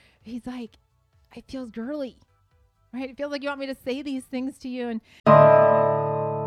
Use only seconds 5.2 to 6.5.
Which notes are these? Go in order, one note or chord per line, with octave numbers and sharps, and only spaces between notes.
A2 D3 D#5 C6